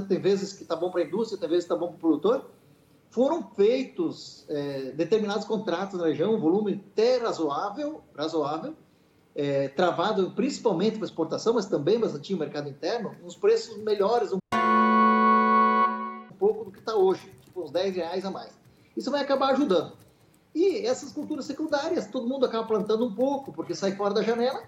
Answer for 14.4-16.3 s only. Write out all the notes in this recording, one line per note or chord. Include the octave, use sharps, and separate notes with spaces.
A3 F4 F#4 B4 C#5